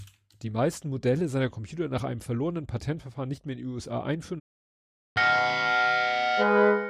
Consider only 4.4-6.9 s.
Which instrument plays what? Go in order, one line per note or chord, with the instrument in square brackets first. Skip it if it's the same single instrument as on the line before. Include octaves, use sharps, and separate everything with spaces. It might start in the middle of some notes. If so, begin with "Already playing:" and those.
[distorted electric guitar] D#5 F#5 [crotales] F6 A#6 C#7
[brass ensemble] G#3 B4